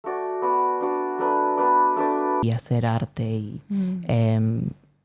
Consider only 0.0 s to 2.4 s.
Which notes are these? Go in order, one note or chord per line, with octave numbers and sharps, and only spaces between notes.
A3 F#4 D5
B3 F#4 D5
D4 F#4 D5
F#3 A3 D4 B4
B3 D4 B4 D5
A3 D4 B4 D5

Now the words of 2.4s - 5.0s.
y hacer arte y, em,